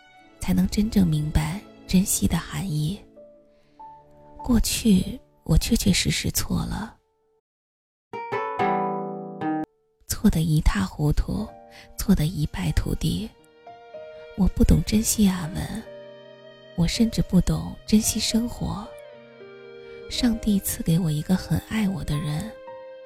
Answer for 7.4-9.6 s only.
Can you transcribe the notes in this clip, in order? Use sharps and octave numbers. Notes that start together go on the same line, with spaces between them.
A#4
C#4 A4 B4
E3 G3 B3 A4
D#3